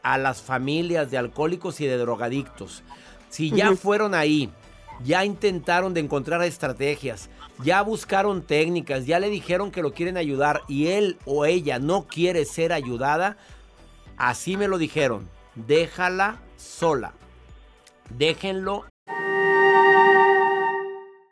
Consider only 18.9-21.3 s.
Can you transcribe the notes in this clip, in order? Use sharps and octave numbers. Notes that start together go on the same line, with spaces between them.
G4 A#5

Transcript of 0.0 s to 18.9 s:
a las familias de alcohólicos y de drogadictos. Si ya fueron ahí, ya intentaron de encontrar estrategias, ya buscaron técnicas, ya le dijeron que lo quieren ayudar y él o ella no quiere ser ayudada, así me lo dijeron, déjala sola. Déjenlo